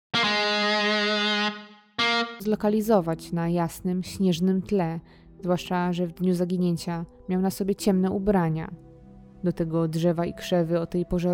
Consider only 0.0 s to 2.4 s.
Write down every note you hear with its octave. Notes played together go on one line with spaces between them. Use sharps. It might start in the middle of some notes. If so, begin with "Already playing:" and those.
A#3
G#3
A#3